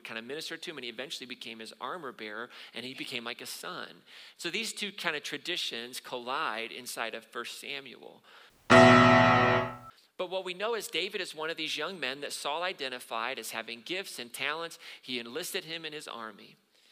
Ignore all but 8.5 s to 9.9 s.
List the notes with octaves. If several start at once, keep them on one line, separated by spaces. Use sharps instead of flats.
A1 B2 E5 E6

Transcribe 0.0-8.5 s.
kind of minister to him. And he eventually became his armor bearer, and he became like a son. So these two kind of traditions collide inside of 1 Samuel.